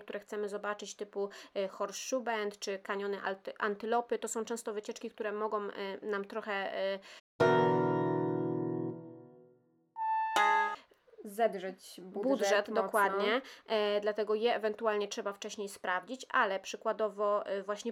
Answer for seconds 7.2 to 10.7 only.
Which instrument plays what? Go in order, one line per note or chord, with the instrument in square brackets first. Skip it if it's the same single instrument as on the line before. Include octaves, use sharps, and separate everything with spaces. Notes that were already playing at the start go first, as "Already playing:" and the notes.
[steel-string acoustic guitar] B2 D3 E3 A#4
[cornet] A5
[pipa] G#3 G#4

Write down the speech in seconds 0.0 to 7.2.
które chcemy zobaczyć typu y, Horseshoe Bend czy kaniony Antylopy. To są często wycieczki, które mogą y, nam trochę